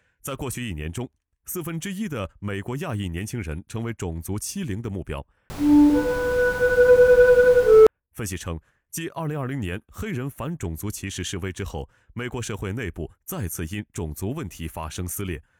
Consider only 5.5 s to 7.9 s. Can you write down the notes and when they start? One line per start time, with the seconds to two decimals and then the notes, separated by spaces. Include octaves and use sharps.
5.58 D4
5.92 B4
7.65 A4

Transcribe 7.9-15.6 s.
分析称，继2020年黑人反种族歧视示威之后，美国社会内部再次因种族问题发生撕裂，